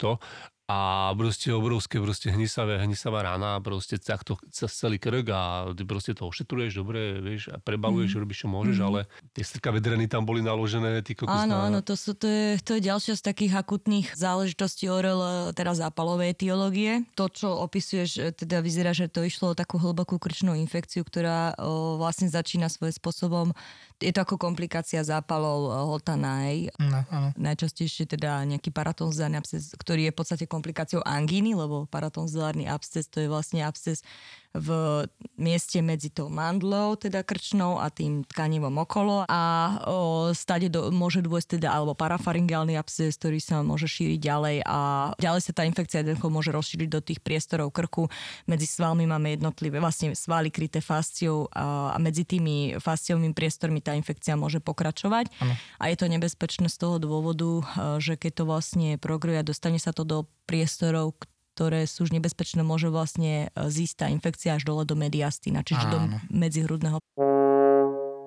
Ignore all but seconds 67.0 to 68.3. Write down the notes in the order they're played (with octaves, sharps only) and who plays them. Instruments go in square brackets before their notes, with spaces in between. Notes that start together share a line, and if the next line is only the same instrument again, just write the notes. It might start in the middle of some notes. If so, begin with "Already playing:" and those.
[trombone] C#3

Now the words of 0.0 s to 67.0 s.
to. A proste obrovské, proste hnisavé, hnisavá rána, proste takto cez celý krk a ty proste to ošetruješ, dobre, vieš, a prebaluješ, mm. robíš, čo môžeš, ale tie strkavé dreny tam boli naložené, ty kokos Áno, na- áno, to, sú, to, je, to je ďalšia z takých akutných záležitostí orel, teda zápalovej etiológie. To, čo opisuješ, e, teda vyzerá, že to išlo o takú hlbokú krčnú infekciu, ktorá o, vlastne začína svojím spôsobom, je to ako komplikácia zápalov o, holtana, hej. No, áno. Najčastejšie teda nejaký paratonzilárny absces, ktorý je v podstate komplikáciou angíny, lebo paratonzilárny absces to je vlastne absces v mieste medzi tou mandlou, teda krčnou a tým tkanivom okolo a o, stade do, môže dôjsť teda alebo parafaringálny absces, ktorý sa môže šíriť ďalej a ďalej sa tá infekcia jednoducho môže rozšíriť do tých priestorov krku. Medzi svalmi máme jednotlivé vlastne svaly kryté fasciou a, a medzi tými fasciovými priestormi tá infekcia môže pokračovať. Ano. A je to nebezpečné z toho dôvodu, že keď to vlastne progruje a dostane sa to do priestorov, ktoré sú už nebezpečné, môže vlastne e, zísť tá infekcia až dole do mediastína, čiže Áno. do medzihrudného